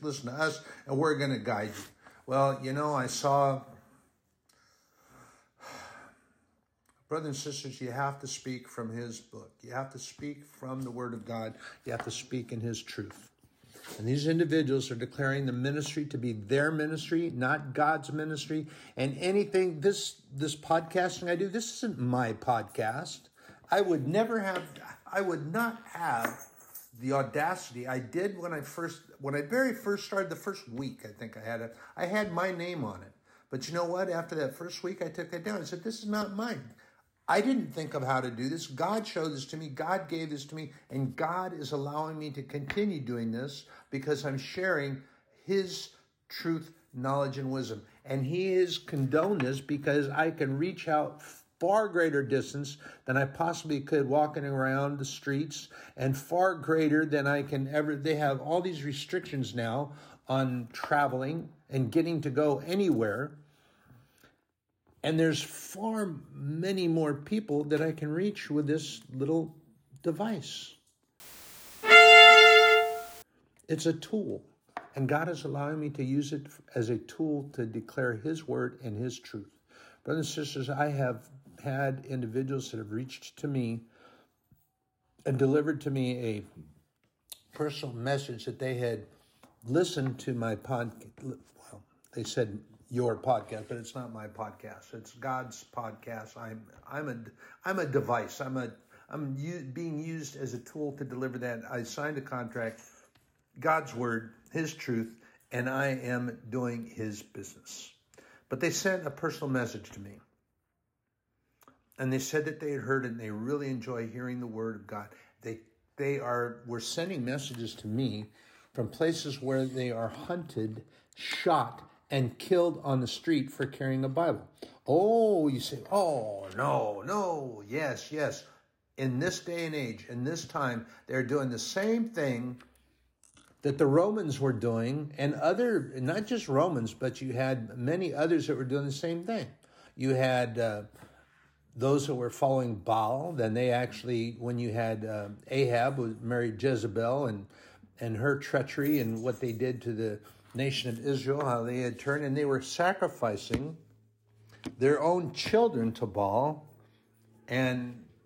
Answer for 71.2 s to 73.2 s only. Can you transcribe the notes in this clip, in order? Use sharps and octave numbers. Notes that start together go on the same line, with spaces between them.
A4 F5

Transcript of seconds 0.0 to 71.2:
listen to us and we're going to guide you. Well, you know, I saw Brothers and sisters, you have to speak from his book. You have to speak from the word of God. You have to speak in his truth. And these individuals are declaring the ministry to be their ministry, not God's ministry. And anything, this, this podcasting I do, this isn't my podcast. I would never have, I would not have the audacity I did when I first, when I very first started the first week, I think I had it, I had my name on it. But you know what? After that first week, I took that down. I said, this is not mine. I didn't think of how to do this. God showed this to me. God gave this to me. And God is allowing me to continue doing this because I'm sharing His truth, knowledge, and wisdom. And He has condoned this because I can reach out far greater distance than I possibly could walking around the streets and far greater than I can ever. They have all these restrictions now on traveling and getting to go anywhere. And there's far many more people that I can reach with this little device.